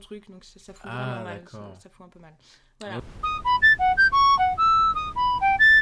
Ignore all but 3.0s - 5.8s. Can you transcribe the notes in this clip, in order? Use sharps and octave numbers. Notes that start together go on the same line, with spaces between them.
D#6
B5
A6
F#5
G6
C#6
F#5
E6
D#6
B5
G5
A6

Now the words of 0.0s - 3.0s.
truc, donc ça, ça fout Ah, vraiment mal. Ça, ça fout un peu mal. Mais Voilà.